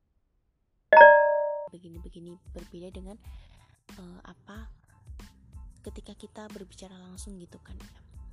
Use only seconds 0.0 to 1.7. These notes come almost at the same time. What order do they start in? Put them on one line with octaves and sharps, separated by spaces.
D#5 A#5 D5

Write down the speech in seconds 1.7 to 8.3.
begini begini. Berbeda dengan uh, apa ketika kita berbicara langsung gitu kan.